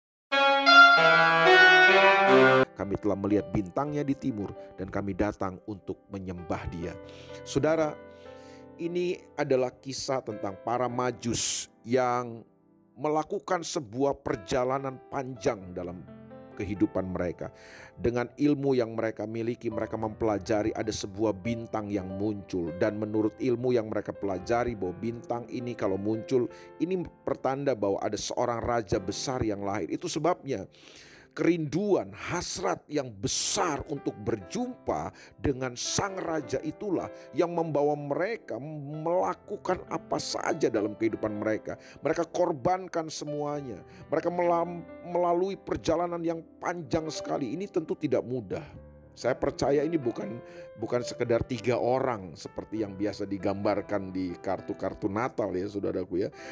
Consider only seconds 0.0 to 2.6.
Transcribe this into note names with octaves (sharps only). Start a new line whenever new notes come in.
C#4
F5
E3
F#4
G3
C3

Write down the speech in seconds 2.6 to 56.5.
Kami telah melihat bintangnya di timur dan kami datang untuk menyembah dia. Saudara, ini adalah kisah tentang para Majus yang melakukan sebuah perjalanan panjang dalam kehidupan mereka. Dengan ilmu yang mereka miliki, mereka mempelajari ada sebuah bintang yang muncul, dan menurut ilmu yang mereka pelajari, bahwa bintang ini kalau muncul, ini pertanda bahwa ada seorang raja besar yang lahir. Itu sebabnya kerinduan, hasrat yang besar untuk berjumpa dengan sang raja itulah yang membawa mereka melakukan apa saja dalam kehidupan mereka. Mereka korbankan semuanya. Mereka melalui perjalanan yang panjang sekali. Ini tentu tidak mudah. Saya percaya ini bukan bukan sekedar tiga orang seperti yang biasa digambarkan di kartu-kartu Natal ya saudaraku ya.